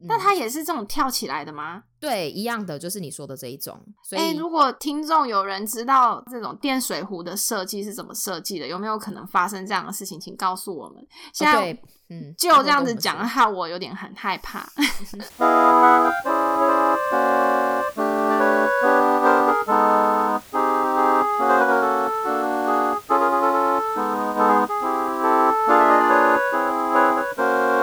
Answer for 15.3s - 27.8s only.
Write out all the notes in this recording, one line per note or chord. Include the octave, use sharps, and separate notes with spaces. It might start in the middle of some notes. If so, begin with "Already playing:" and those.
B3 E4 G#4 D#5 F5
E5 F#5
F5 G5
C#4 E4 G#4 C5 D5
C#5
C5 D5
A#3 C#4 F#4
A3 D4 G4
D5
B4 C#5
B3 D4 G4
A#4 C5
G#4 A#4
G#3 B3 D#4 A4
C4 D#4 G4 G#4
G#4
A#3 C#4 F#4
C5
B4
A#4
A4
A#3 D4 F#4
G#4
C#4 F4 G#4 A4
G#4 A#4
G#4
A4
A4
G#3 B3 D#4
A4
G#4
G#4
C4 E4 G4
A4
A#3 D4 F4 G#4 F5
E5
D#5
D5
B4 C#5
C4 E4 G#4
B4 C#5
B4 C#5
A#3 C#4 F#4 A#4 C5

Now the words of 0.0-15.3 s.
那它也是这种跳起来的吗？对，一样的，就是你说的这一种。所哎、以如果听众有人知道这种电水壶的设计是怎么设计的，有没有可能发生这样的事情，请告诉我们。现在嗯，就这样子讲，的话我有点很害怕。